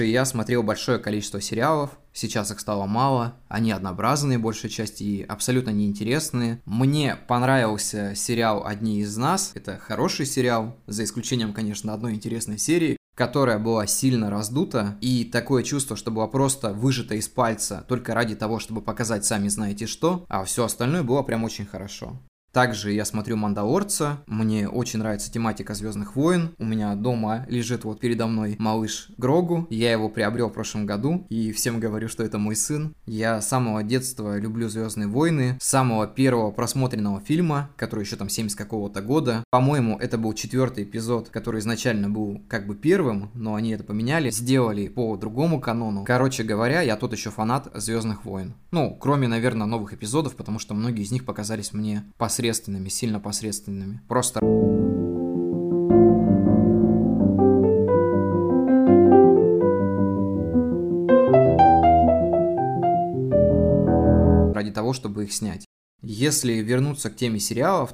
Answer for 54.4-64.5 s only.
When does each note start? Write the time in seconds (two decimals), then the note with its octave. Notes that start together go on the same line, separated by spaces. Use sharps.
54.41 A1 A4
54.60 G2
54.79 C4
54.98 F3
55.16 C4
55.35 F3
55.53 F3
55.71 F3
55.90 A1 F4
56.09 F3
56.27 G2
56.45 A1
56.64 F3
56.83 A1
57.01 C4
57.20 G2
57.38 C4 G4
57.57 G2
57.63 A4
57.76 G2
57.88 B4
57.94 F3
58.13 G2
58.31 F3
58.50 C4
58.68 C4
58.87 G2 F4
59.05 C4
59.12 G4
59.24 F3
59.36 A4
59.42 F3
59.61 G2 B4
59.79 G2
59.98 G2
60.16 G2
60.35 E2
60.53 B3
60.72 F3
60.91 F3
61.09 B3 C5
61.27 C3
61.33 E5
61.46 E2
61.59 G5
61.65 E2
61.83 E2 F5
62.02 B3
62.08 E5
62.20 F3
62.33 E5
62.39 F3
62.57 C3 G5
62.76 F3
62.83 F5
62.94 F3
63.13 C3
63.31 E1 D5
63.50 E1
63.69 E1
63.87 E2
64.05 E1
64.24 E1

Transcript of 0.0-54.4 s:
я смотрел большое количество сериалов, Сейчас их стало мало, они однообразные, большей части, и абсолютно неинтересные. Мне понравился сериал «Одни из нас». Это хороший сериал, за исключением, конечно, одной интересной серии, которая была сильно раздута, и такое чувство, что была просто выжата из пальца только ради того, чтобы показать сами знаете что, а все остальное было прям очень хорошо. Также я смотрю «Мандалорца», мне очень нравится тематика «Звездных войн», у меня дома лежит вот передо мной малыш Грогу, я его приобрел в прошлом году, и всем говорю, что это мой сын. Я с самого детства люблю «Звездные войны», с самого первого просмотренного фильма, который еще там 70 какого-то года. По-моему, это был четвертый эпизод, который изначально был как бы первым, но они это поменяли, сделали по другому канону. Короче говоря, я тот еще фанат «Звездных войн». Ну, кроме, наверное, новых эпизодов, потому что многие из них показались мне последними посредственными, сильно посредственными, просто